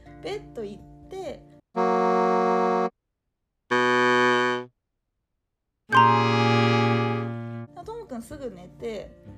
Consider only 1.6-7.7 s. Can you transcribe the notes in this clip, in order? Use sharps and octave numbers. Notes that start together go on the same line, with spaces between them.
F#3 A#3
B2
A#2 C#4 G4 G#4 A#5 C6 G6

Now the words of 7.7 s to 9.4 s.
ともくんすぐ寝て